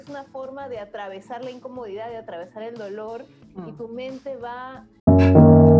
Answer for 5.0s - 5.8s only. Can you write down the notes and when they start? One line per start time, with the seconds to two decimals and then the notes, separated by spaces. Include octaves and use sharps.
5.07 F#2
5.35 D#3 A#3